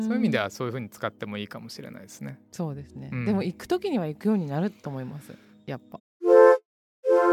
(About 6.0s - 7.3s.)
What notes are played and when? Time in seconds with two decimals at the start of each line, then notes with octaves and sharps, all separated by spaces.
6.24 F4 A4 C5
7.05 F4 A4 C5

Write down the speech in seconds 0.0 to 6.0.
う意味ではそういうふうに使ってもいいかもしれないですね。そうですね、うん。でも行く時には行くようになると思います。やっぱ。